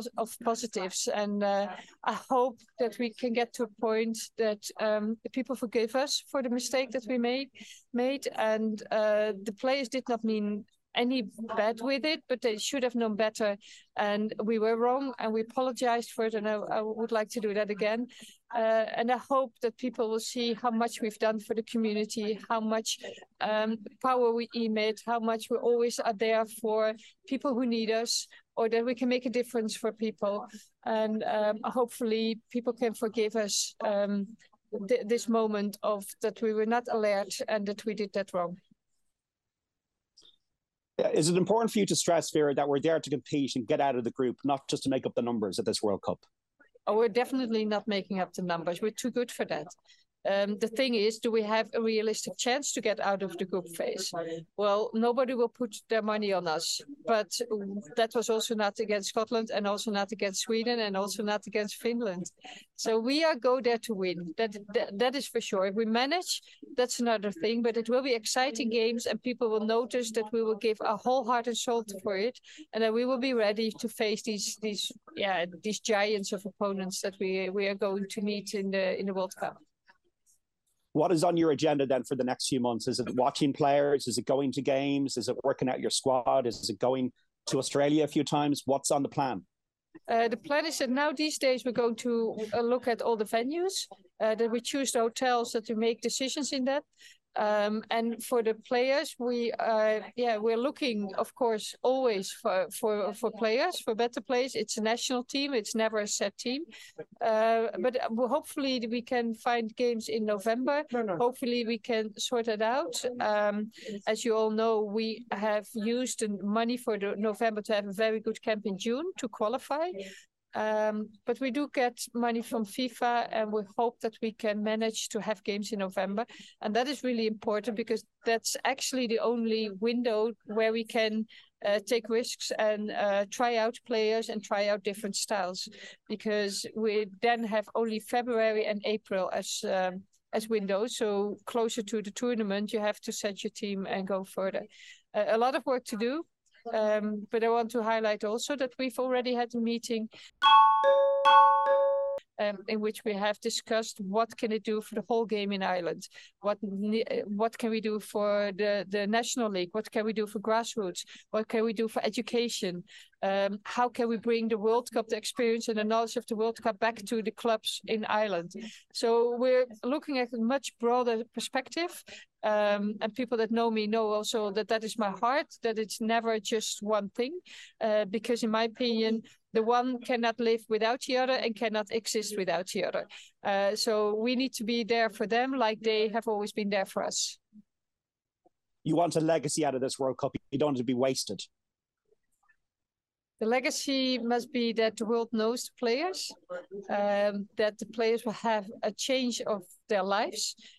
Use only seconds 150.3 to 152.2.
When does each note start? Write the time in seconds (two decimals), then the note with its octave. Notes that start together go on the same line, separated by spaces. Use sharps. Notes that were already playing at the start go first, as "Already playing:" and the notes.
150.42 A5 C#6 F#6
150.84 C#5
151.25 A5 C#6 F#6
151.66 C#5